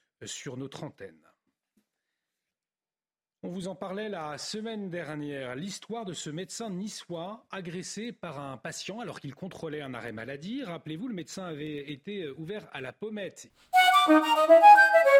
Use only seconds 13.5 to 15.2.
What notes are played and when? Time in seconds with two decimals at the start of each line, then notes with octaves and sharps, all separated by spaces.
13.75 F#5
13.93 D6
14.08 D#4
14.22 A#5
14.36 D#5
14.49 E4
14.62 G#5
14.75 G6
14.93 E5
15.05 C#5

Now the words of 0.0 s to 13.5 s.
sur notre antenne. On vous en parlait la semaine dernière, l'histoire de ce médecin niçois agressé par un patient alors qu'il contrôlait un arrêt maladie. Rappelez-vous, le médecin avait été ouvert à la pommette.